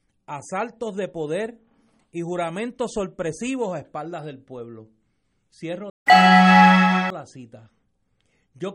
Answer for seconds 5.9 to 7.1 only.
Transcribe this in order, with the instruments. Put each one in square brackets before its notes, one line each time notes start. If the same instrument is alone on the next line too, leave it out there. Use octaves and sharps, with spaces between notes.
[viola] F#3 E5 [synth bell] F#5 B6 [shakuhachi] G#5